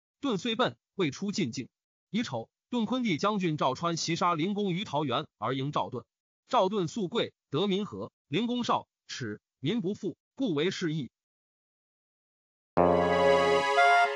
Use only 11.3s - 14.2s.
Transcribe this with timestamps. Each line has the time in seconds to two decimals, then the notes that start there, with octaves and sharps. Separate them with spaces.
12.77 F2 C#3 G#4 C#5 B5
13.77 F5 A5 A#5 C6